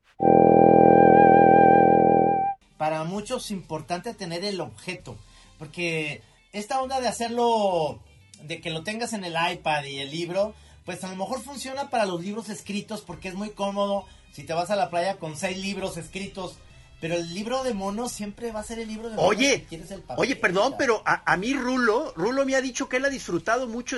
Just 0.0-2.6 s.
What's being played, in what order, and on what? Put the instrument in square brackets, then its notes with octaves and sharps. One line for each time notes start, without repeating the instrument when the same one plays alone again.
[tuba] E1 [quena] G5